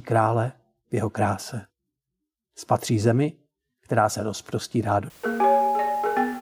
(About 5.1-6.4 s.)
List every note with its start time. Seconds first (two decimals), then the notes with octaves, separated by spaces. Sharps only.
5.23 A#3 G#4 A#4
5.40 G4 C#5 G#5
5.75 G#4 D5
6.04 G#4 A#4
6.17 B3 G#4 G5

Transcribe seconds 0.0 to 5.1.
krále v jeho kráse. Spatří zemi, která se rozprostírá do